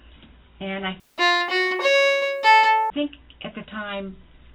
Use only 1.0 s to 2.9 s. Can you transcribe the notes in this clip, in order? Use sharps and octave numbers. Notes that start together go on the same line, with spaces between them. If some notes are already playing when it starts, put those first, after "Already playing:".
F4
F#4
C#5
A4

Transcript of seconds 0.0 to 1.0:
and I